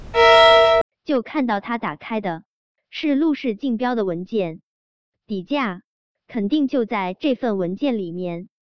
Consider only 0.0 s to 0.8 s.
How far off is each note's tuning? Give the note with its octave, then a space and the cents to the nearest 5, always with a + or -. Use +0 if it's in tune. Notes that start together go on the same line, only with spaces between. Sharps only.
A#4 +0 E5 +0